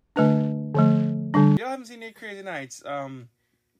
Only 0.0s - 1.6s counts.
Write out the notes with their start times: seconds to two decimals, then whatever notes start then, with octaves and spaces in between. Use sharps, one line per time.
0.16 D3 A3 D4 B4
0.75 D3 F3 A3
1.34 D3 G3 D4